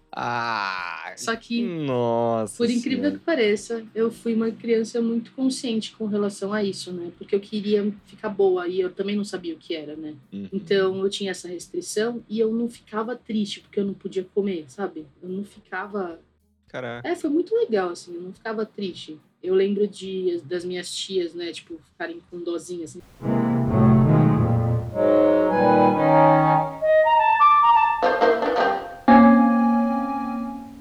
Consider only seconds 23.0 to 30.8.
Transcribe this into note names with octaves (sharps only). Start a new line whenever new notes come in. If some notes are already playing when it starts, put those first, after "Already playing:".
C3 E3 G#3 A#3
F1 A2 F#3 A3
B2 D#3 F3 F#3 G#3 A3
F2 A#2
G#2 F#3 G#3
A#2 D#3 G3 B4 G#5
D#3 C#4 D#4
D#5
A#5
A5
D6
A#5
A5
F3 E4 C5
A#3 E4 C5
E3 D4
F3 G3 C4
A#3 C4 C#4 G#5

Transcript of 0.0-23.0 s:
Ah! Só que Nossa! por incrível Senhora. que pareça, eu fui uma criança muito consciente com relação a isso, né? Porque eu queria ficar boa e eu também não sabia o que era, né? Uhum. Então eu tinha essa restrição e eu não ficava triste porque eu não podia comer, sabe? Eu não ficava. Caraca. É, foi muito legal, assim, eu não ficava triste. Eu lembro de, das minhas tias, né, tipo, ficarem com dozinha, assim.